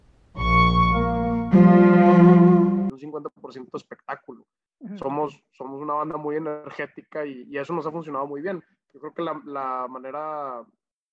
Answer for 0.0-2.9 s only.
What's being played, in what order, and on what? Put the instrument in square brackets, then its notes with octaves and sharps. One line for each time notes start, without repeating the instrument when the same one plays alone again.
[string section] A#1 C#6
A#3
[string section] F3 [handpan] G3 [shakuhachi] F4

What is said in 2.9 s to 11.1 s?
un 50% espectáculo. Uh -huh. somos, somos una banda muy energética y, y, eso nos ha funcionado muy bien. Yo creo que la, la manera